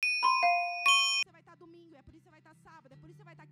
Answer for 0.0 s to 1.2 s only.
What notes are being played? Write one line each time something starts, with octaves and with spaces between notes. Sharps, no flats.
D#7
B5 C6
F5
C#6 D#7 G7